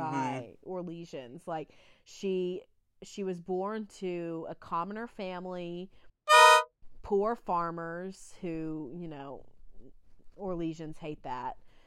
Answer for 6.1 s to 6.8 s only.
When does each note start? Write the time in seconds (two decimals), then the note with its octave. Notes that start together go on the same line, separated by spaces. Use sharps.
6.29 D#5
6.33 B4
6.37 A#4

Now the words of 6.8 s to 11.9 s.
poor farmers who, you know, Orlesians hate that.